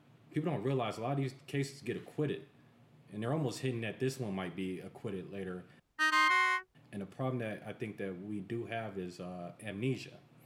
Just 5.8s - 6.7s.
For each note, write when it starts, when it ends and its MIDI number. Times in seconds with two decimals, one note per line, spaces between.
5.99 6.10 63
5.99 6.10 94
6.12 6.29 63
6.12 6.56 84
6.29 6.56 66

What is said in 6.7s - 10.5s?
And the problem that I think that we do have is uh, amnesia.